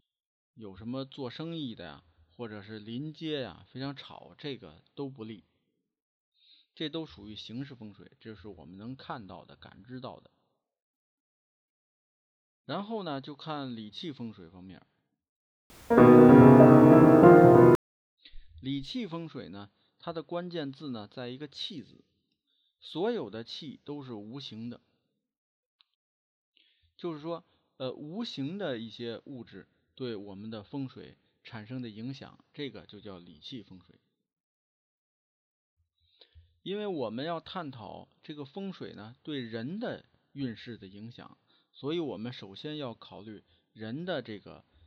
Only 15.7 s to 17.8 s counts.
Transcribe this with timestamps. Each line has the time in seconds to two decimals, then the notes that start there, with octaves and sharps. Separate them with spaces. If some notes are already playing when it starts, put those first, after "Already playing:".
15.90 A#3
15.97 B2 D#3 B3
16.19 D#3
16.29 C#3 C#4
16.40 C3
16.60 D#3 D#4
16.81 D#3
16.91 E3 E4
17.02 D#3
17.22 D#3 F3 F4
17.44 C3
17.55 B2 B3